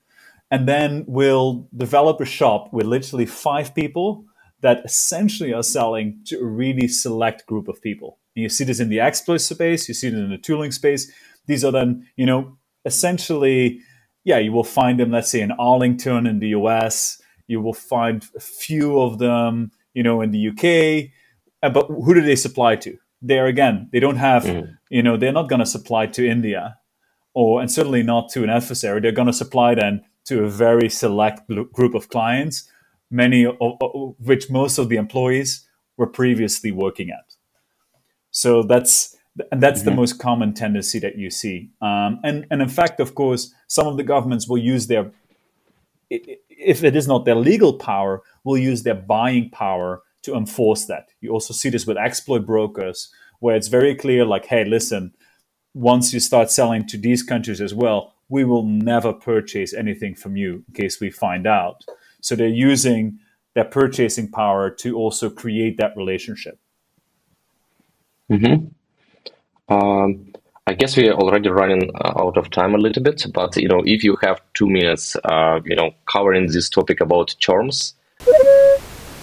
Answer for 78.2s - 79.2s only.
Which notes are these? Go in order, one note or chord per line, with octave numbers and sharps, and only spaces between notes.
B4
D#5
C5
C#5